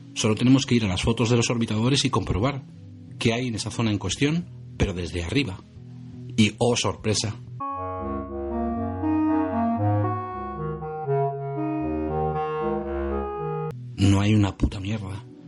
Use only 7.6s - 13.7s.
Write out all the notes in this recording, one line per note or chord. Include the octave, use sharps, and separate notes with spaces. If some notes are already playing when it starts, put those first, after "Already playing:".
Already playing: C#4
F#2
C#2
C#2
A#3
F#2
D#4
F#2
A#3
G#2
F#4
C#2
D#3
D#3
C#3
C#3
D#4
D#2
D#3
D#3
C#2
C#2
G#4
D#3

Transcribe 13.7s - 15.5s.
no hay una puta mierda.